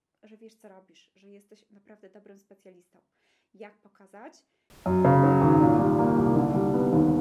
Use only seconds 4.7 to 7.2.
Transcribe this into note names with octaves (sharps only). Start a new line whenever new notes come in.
F#2
C#3
F#3
G#1
A#2
G3
A#3
C2
D3
G3
B3
D#2